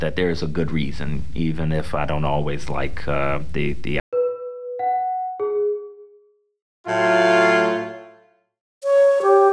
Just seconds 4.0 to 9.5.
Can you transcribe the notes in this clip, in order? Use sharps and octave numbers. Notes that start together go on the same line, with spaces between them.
B4
F#5
G#4
A2 F#3 A3 F4
C#5
G4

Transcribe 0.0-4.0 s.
that there is a good reason, even if I don't always like uh, the the